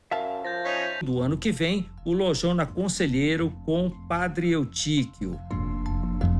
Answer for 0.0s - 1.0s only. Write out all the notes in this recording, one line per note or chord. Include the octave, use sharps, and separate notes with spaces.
F#2 E5 F5 A5
F3 G6 A6 A#6
C#4 D#4 C#5 B6 F7